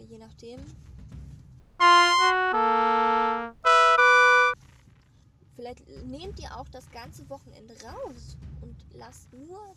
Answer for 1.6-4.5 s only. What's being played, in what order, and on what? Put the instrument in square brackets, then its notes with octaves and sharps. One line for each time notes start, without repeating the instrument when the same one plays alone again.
[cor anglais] F4 [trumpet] C6
[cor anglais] F#4
[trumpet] A#3 [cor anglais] A4
[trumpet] B4 [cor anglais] E5
[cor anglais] B4 [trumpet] D6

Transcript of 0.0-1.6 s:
je nachdem.